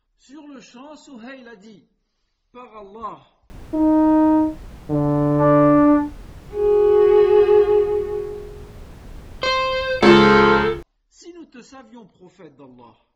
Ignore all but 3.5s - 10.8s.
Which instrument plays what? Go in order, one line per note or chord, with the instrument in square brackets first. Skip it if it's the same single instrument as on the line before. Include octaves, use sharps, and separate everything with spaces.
[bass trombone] D#4
D3
[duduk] D4
[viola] F#4 G#4
[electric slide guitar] C5
[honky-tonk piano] C#2 C#3 [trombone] F3 [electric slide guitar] A4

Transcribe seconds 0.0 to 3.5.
Sur le champ, Suhail a dit, par Allah,